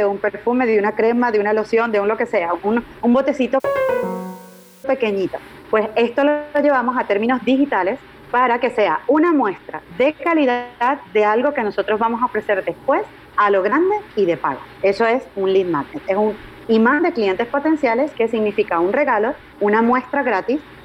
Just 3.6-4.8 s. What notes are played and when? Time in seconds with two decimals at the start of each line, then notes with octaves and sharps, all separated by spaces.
3.64 C#5
3.76 C5
3.89 A#3 B4
4.03 F#3